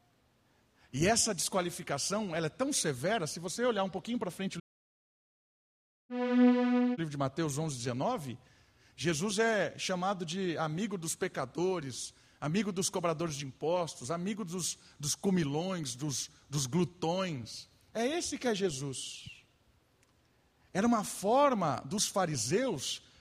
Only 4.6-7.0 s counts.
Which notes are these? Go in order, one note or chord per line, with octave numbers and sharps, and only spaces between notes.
B3